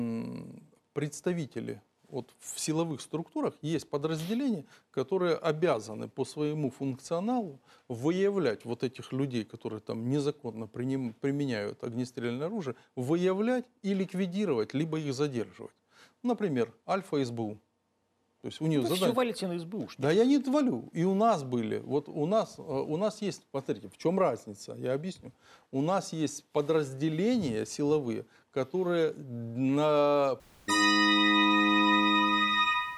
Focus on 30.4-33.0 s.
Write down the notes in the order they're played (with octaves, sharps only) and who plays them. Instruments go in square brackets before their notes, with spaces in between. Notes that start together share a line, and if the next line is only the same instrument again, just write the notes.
[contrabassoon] G#2 [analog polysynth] B5 D#6 A#6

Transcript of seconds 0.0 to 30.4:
представители вот в силовых структурах есть подразделения, которые обязаны по своему функционалу выявлять вот этих людей, которые там незаконно приним- применяют огнестрельное оружие, выявлять и ликвидировать, либо их задерживать. Например, Альфа СБУ. То есть у нее все задание... валите на СБУ. Да я не валю. И у нас были. Вот у нас, э, у нас есть, смотрите, в чем разница, я объясню. У нас есть подразделения силовые, которые на,